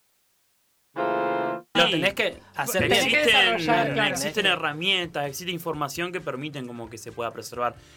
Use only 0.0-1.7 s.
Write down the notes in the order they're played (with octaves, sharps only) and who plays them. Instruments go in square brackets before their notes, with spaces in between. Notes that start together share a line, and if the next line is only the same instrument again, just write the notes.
[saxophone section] C#3 E3 A3 A#3 F4 C5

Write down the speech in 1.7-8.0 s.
lo tenés que hacer Pero Tenés bien. que existen, claro. existen herramientas, existe información que permiten como que se pueda preservar.